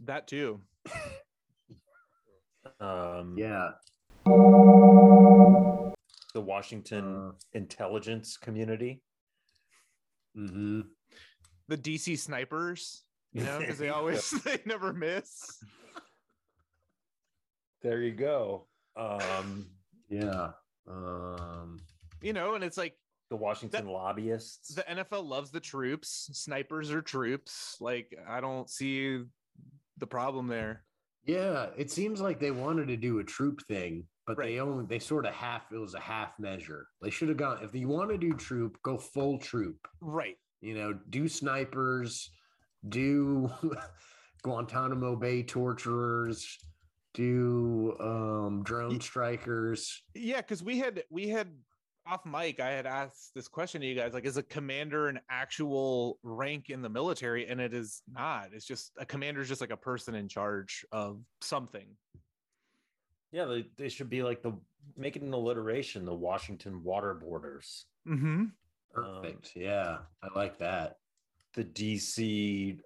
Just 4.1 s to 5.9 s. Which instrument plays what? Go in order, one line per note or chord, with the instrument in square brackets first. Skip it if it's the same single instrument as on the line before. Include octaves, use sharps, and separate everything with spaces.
[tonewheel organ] F#3 G3 A#4 D5 F#5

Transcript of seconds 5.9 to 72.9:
the Washington Uh, intelligence community. Hmm The DC snipers, you know, because they always they never miss. There you go. Um, Yeah. Um You know, and it's like the Washington That- lobbyists. the NFL loves the troops. Snipers are troops. Like I don't see the problem there. Yeah, it seems like they wanted to do a troop thing, but they only they sort of half it was a half measure. They should have gone if you want to do troop, go full troop. Right. You know, do snipers, do Guantanamo Bay torturers, do um drone strikers. Yeah, because we had we had off mic, I had asked this question to you guys, like, is a commander an actual rank in the military? And it is not. It's just a commander is just like a person in charge of something. Yeah, they, they should be like the make it an alliteration. The Washington waterboarders, Mm-hmm. Perfect. yeah, I like that. the DC